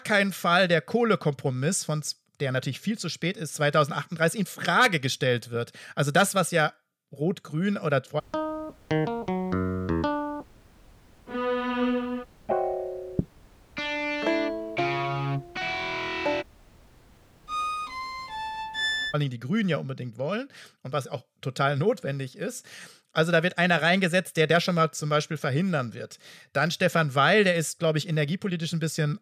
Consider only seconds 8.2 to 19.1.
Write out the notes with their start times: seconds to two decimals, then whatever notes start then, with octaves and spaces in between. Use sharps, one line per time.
8.34 D#4
8.91 D#3
9.07 A#3
9.28 F#3
9.52 F#2
9.89 E2
10.04 D4
11.30 B3
12.49 F#4 C5 C#5 D#5 E5 G5
13.78 D4
14.22 A3 E4
14.78 C#3 F4
15.57 E4 F#4
16.26 D4
17.50 D#6
17.89 C6
18.30 A5
18.76 A6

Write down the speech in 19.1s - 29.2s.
allen Dingen die Grünen ja unbedingt wollen und was auch total notwendig ist. Also da wird einer reingesetzt, der der schon mal zum Beispiel verhindern wird. Dann Stefan Weil, der ist, glaube ich, energiepolitisch ein bisschen